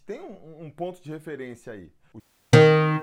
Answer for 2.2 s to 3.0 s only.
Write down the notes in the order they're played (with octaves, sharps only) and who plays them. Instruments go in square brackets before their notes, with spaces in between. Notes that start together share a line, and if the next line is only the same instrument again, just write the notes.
[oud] D#3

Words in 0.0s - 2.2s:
tem um, um ponto de referência aí. O